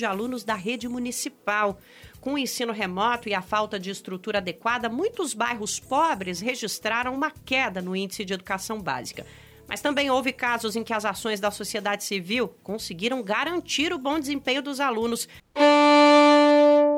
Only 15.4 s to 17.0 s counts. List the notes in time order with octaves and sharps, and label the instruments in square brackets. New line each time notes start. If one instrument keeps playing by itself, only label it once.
[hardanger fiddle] D4 D5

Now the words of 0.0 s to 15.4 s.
alunos da rede municipal. Com o ensino remoto e a falta de estrutura adequada, muitos bairros pobres registraram uma queda no índice de educação básica. Mas também houve casos em que as ações da sociedade civil conseguiram garantir o bom desempenho dos alunos,